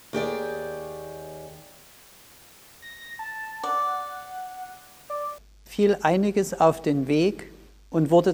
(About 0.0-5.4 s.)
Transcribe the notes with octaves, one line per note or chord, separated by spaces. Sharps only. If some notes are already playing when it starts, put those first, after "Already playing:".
D#2 G4 G#4 D5
A#6
A5
D5 F#5
D5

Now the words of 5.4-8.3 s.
fiel einiges auf den Weg und wurde